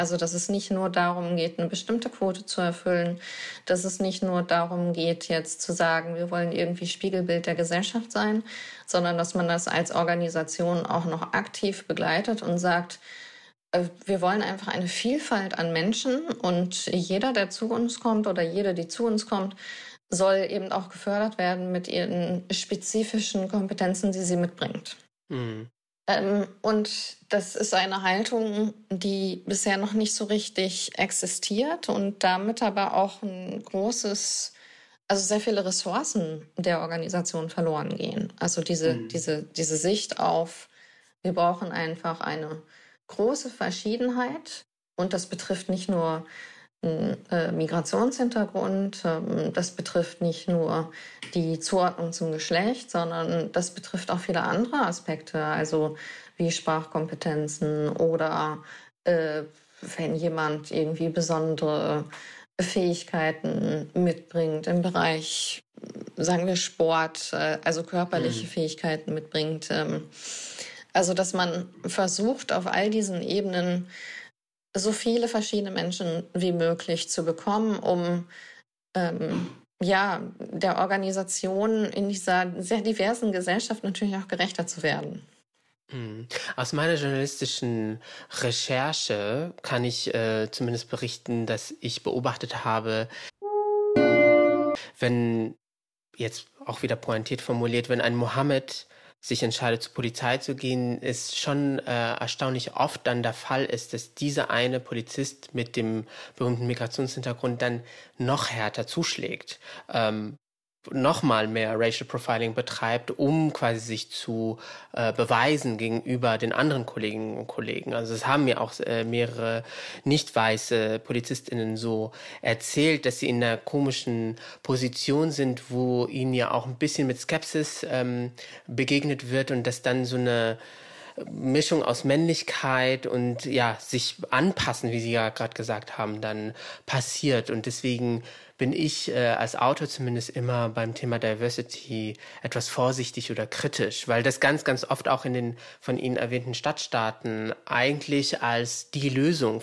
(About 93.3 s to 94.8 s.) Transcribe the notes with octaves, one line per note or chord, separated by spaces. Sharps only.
G#4
D4 F4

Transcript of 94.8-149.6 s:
wenn jetzt auch wieder pointiert formuliert, wenn ein Mohammed sich entscheidet, zur Polizei zu gehen, ist schon äh, erstaunlich oft dann der Fall ist, dass dieser eine Polizist mit dem berühmten Migrationshintergrund dann noch härter zuschlägt. Ähm, nochmal mehr Racial Profiling betreibt, um quasi sich zu äh, beweisen gegenüber den anderen Kolleginnen und Kollegen. Also es haben mir auch äh, mehrere nicht weiße Polizistinnen so erzählt, dass sie in einer komischen Position sind, wo ihnen ja auch ein bisschen mit Skepsis ähm, begegnet wird und dass dann so eine Mischung aus Männlichkeit und ja, sich anpassen, wie Sie ja gerade gesagt haben, dann passiert. Und deswegen bin ich äh, als Autor zumindest immer beim Thema Diversity etwas vorsichtig oder kritisch, weil das ganz, ganz oft auch in den von Ihnen erwähnten Stadtstaaten eigentlich als die Lösung